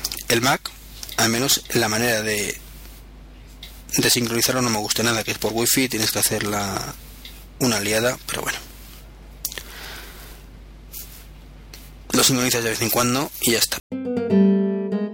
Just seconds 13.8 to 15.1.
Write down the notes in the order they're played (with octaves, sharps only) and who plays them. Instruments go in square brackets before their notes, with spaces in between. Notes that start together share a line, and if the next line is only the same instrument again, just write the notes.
[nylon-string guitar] C4
B3
A#3
G3 A3
G#3 A#3